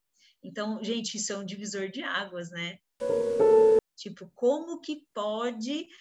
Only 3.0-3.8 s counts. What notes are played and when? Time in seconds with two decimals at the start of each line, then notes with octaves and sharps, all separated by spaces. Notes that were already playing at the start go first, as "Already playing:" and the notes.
Already playing: B4 C#5
3.09 A#4
3.40 A4